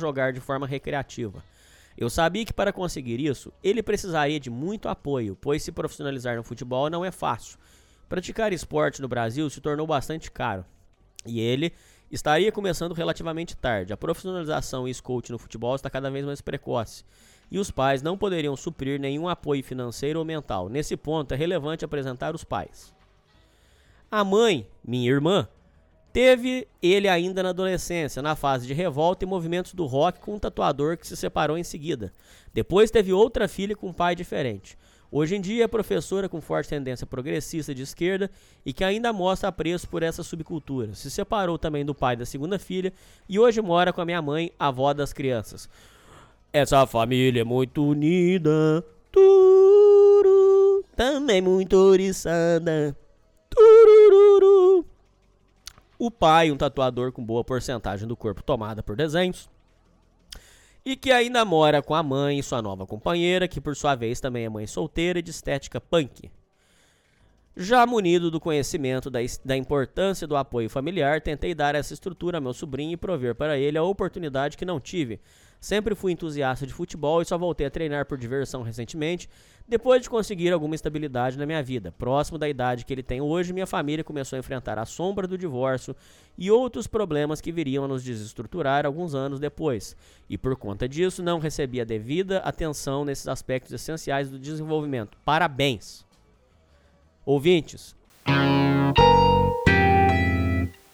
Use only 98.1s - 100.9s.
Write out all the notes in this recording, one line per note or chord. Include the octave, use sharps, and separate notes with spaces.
F2 C#3
F#1 A#4 B4 G#5 A#5
F2 G#2 C#3 G4
E5